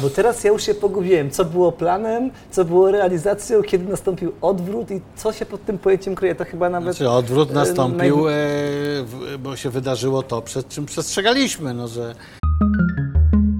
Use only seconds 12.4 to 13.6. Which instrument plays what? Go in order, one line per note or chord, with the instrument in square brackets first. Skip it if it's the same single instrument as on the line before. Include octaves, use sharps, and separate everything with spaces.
[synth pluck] D#2 D#6
G#3 D#6
F#6
F3 F6
A6
C#3 G#6
D#2
G#3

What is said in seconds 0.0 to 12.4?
Bo teraz ja już się pogubiłem. Co było planem, co było realizacją, kiedy nastąpił odwrót i co się pod tym pojęciem kryje? To chyba nawet... Znaczy odwrót e, nastąpił, e, bo się wydarzyło to, przed czym przestrzegaliśmy, no, że